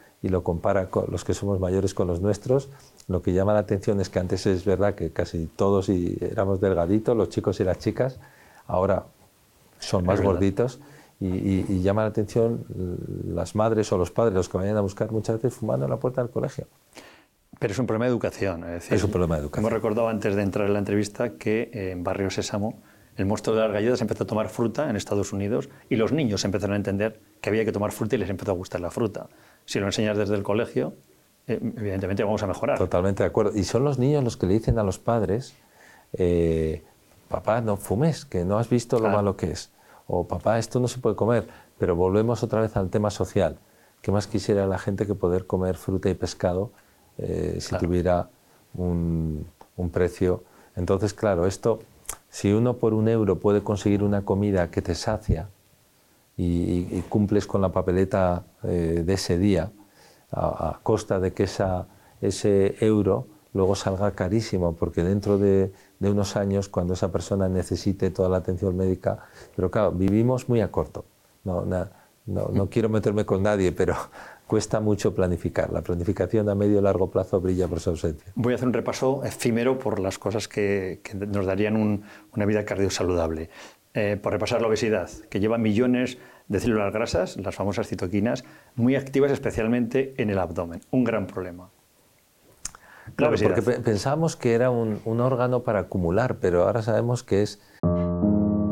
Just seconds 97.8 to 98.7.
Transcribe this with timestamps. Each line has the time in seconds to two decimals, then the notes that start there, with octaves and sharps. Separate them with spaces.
97.83 F2
98.22 G#2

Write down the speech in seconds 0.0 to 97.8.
y lo compara con los que somos mayores con los nuestros, lo que llama la atención es que antes es verdad que casi todos éramos delgaditos, los chicos y las chicas, ahora son más gorditos y, llama la atención las madres o los padres, los que vayan a buscar muchas veces fumando en la puerta del colegio. Pero es un problema de educación. Es, es un problema de educación. Hemos recordado antes de entrar en la entrevista que eh, en Barrio Sésamo el monstruo de las galletas empezó a tomar fruta en Estados Unidos y los niños empezaron a entender que había que tomar fruta y les empezó a gustar la fruta. Si lo enseñas desde el colegio, eh, evidentemente vamos a mejorar. Totalmente de acuerdo. Y son los niños los que le dicen a los padres, eh, papá, no fumes, que no has visto lo malo que es. O papá, esto no se puede comer. Pero volvemos otra vez al tema social. ¿Qué más quisiera la gente que poder comer fruta y pescado eh, si tuviera un, precio. Entonces, claro, esto, si uno por un euro puede conseguir una comida que te sacia y, cumples con la papeleta eh, de ese día, a, costa de que esa, ese euro luego salga carísimo, porque dentro de, unos años, cuando esa persona necesite toda la atención médica, pero claro, vivimos muy a corto. No, no, no quiero meterme con nadie, pero cuesta mucho planificar. La planificación a medio y largo plazo brilla por su ausencia. Voy a hacer un repaso efímero por las cosas que, nos darían una vida cardiosaludable. Eh, por repasar la obesidad, que lleva millones de células grasas, las famosas citoquinas, muy activas especialmente en el abdomen. Un gran problema. Claro, porque pensábamos que era un, órgano para acumular, pero ahora sabemos que es